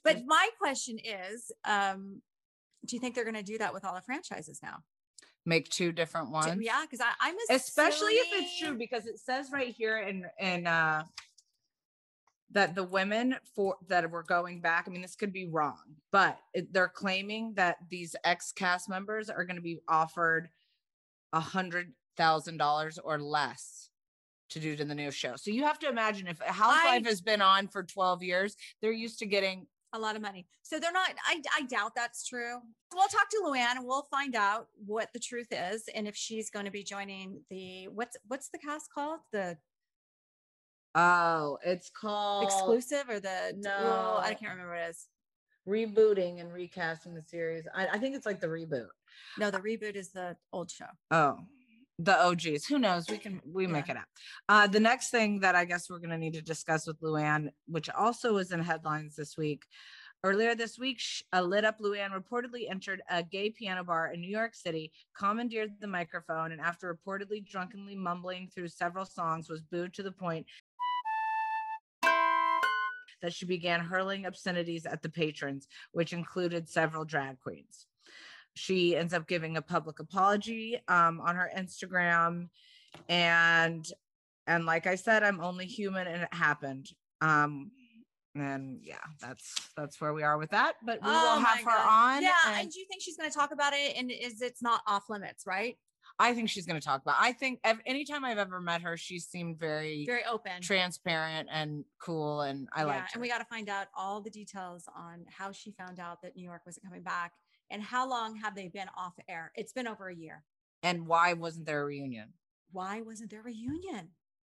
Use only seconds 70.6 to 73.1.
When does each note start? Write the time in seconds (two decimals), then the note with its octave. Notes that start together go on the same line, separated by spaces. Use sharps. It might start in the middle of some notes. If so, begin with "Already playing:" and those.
70.80 B5
71.05 A5
72.03 E4 C6 G6
72.63 F#6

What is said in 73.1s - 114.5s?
that she began hurling obscenities at the patrons, which included several drag queens. She ends up giving a public apology um, on her Instagram, and and like I said, I'm only human, and it happened. Um, and yeah, that's that's where we are with that. But we will Oh have her God. on. Yeah. and And do you think she's going to talk about it? And is it's not off limits, right? I think she's going to talk about. I think anytime I've ever met her, she seemed very, Very open. transparent and cool, and I yeah, liked her. and we got to find out all the details on how she found out that New York wasn't coming back and how long have they been off air? It's been over a year. and why wasn't there a reunion? Why wasn't there a reunion?